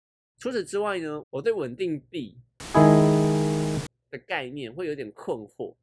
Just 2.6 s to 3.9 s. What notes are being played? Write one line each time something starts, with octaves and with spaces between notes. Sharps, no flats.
D#3 G#3 E4 G#4